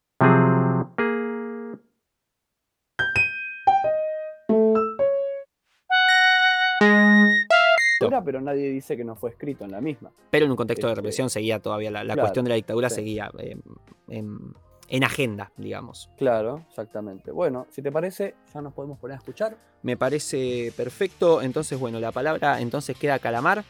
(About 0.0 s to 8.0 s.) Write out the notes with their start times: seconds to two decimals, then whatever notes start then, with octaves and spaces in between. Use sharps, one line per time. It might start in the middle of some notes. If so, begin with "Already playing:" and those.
0.21 C3 F3 F#3 C4 G#4
0.98 A#3 G#4
2.99 G6
3.16 D#7
3.67 G5
3.84 D#5
4.49 A3
4.75 E6
4.99 C#5
5.90 F#5
6.09 A#6
6.81 G#3 A#6
7.50 E5 F5
7.78 A#6 C7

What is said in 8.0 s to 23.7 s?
dictadura, pero nadie dice que no fue escrito en la misma. Pero en un contexto de Este, represión seguía todavía la, la claro, cuestión de la dictadura, sí. seguía eh, en, en agenda, digamos. Claro, exactamente. Bueno, si te parece, ya nos podemos poner a escuchar. Me parece perfecto. Entonces, bueno, la palabra entonces queda calamar.